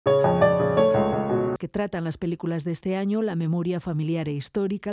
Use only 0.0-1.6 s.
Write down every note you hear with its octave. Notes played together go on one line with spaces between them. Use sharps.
C#3 C#5
F2
F2 D5
C#3
A3 C#5
C#2
C#2
B2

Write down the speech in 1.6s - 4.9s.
que tratan las películas de este año, la memoria familiar e histórica,